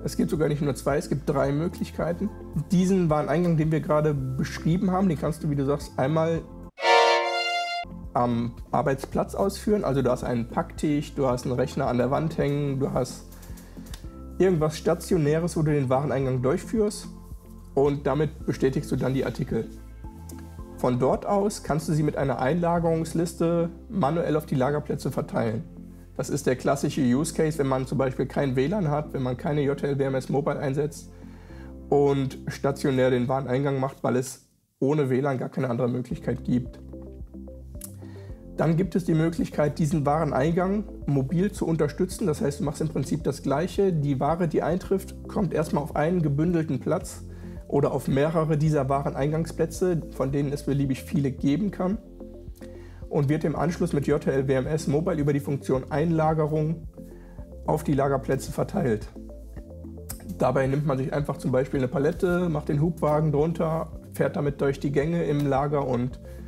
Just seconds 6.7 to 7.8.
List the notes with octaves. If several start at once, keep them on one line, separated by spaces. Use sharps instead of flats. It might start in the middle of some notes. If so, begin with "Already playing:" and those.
F4 A#4 C#5 D5 E5 F#5
F5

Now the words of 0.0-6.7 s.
Es gibt sogar nicht nur zwei, es gibt drei Möglichkeiten. Diesen Wareneingang, den wir gerade beschrieben haben, den kannst du, wie du sagst, einmal